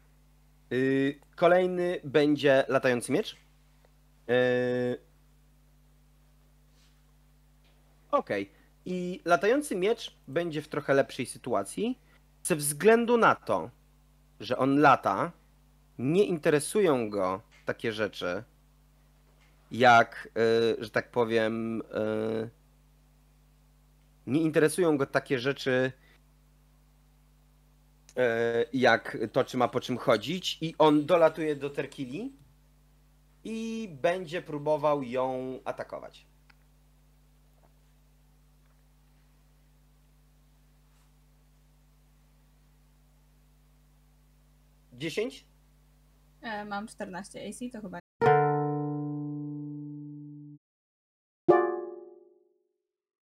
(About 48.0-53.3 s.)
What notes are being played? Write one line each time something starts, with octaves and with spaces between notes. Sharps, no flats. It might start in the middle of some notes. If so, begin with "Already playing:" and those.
D3 A4 A#4
F4 F#4 G#4 D5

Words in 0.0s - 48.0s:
Y, kolejny będzie latający miecz. Y, Okej. I latający miecz będzie w trochę lepszej sytuacji, ze względu na to, że on lata, nie interesują go takie rzeczy, jak, y, że tak powiem, y, nie interesują go takie rzeczy, e, jak to, czy ma po czym chodzić, i on dolatuje do Terkili i będzie próbował ją atakować. Dziesięć? E, mam 14 AC, to chyba